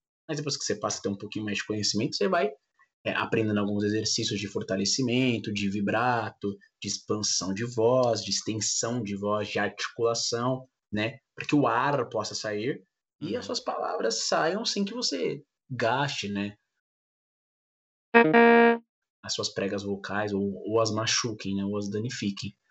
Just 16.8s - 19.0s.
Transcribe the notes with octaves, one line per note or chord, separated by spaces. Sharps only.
A#3
D#3
A#3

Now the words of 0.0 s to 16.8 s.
Mas depois que você passa a ter um pouquinho mais de conhecimento, você vai é, aprendendo alguns exercícios de fortalecimento, de vibrato, de expansão de voz, de extensão de voz, de articulação, né? Para que o ar possa sair uhum. e as suas palavras saiam sem que você gaste, né?